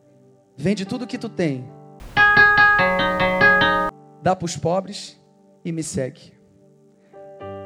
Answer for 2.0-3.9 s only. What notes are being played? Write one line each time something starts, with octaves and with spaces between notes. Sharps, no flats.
G#4
G#4
G#4
F#3
D#4
F#3
G#4
D#4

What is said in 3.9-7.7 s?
dá para os pobres e me segue.